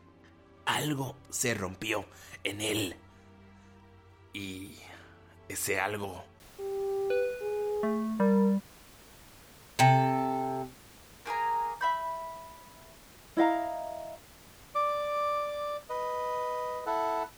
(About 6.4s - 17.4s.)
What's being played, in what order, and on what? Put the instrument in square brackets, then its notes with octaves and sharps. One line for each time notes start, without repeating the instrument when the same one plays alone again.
[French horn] G4
[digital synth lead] B4
[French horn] G#4
[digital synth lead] A3
[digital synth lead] G3 [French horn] A#4
[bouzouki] C3 A4
[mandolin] A#3 G#4 G#5 A#5
E5 B5 G6
[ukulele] E4 D#5 F5 A#5
[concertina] D5 D6
B4 D#5
E4 A4 F#5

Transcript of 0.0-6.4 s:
algo se rompió en él. Y ese algo